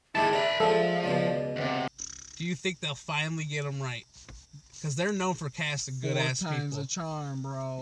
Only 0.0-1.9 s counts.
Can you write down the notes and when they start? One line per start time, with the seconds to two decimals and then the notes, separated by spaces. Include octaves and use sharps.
0.15 D#3 G#3 E4 G4 G#4 E5 A5
0.33 A#4 D5 E5 B5
0.60 F3 G#3 D4 A4
1.04 C#2 B2 D5
1.56 D2 C3 F#5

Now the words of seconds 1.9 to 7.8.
Do you think they'll finally get them right? Because they're known for casting good ass times a charm, bro.